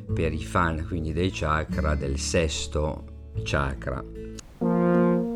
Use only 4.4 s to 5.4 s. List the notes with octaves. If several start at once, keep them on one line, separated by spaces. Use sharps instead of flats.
F3 A#3
A#3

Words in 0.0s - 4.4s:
per i fan quindi dei chakra, del sesto chakra.